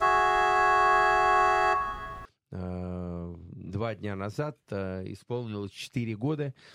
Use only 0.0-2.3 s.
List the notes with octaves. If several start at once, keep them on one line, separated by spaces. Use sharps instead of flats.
F#4 G#4 E5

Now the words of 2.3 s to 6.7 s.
э, два дня назад э, исполнилось 4 года,